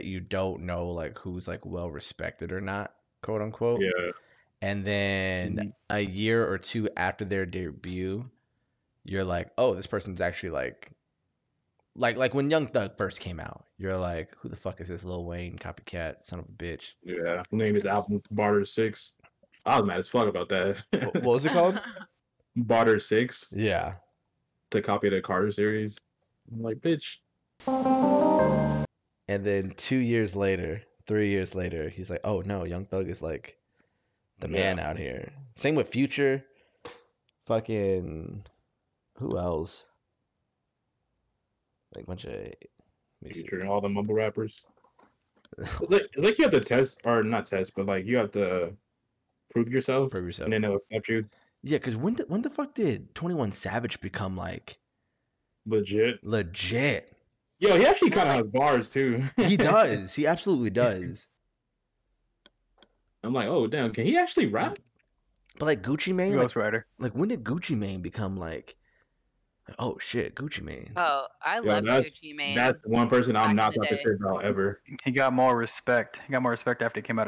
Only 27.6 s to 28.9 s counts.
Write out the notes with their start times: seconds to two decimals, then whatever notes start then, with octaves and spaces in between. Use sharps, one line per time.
27.67 C4
27.85 C4
28.03 G3 D4
28.21 D#4
28.39 D2 C5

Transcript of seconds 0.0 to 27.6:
you don't know like who's like well respected or not, quote unquote. Yeah. And then Mhm. a year or two after their debut, you're like, oh, this person's actually like, like like when Young Thug first came out, you're like, who the fuck is this Lil Wayne copycat son of a bitch? Yeah. Named his album Barter Six. I was mad as fuck about that. what was it called? Barter Six yeah. to copy the Carter series. I'm like, bitch.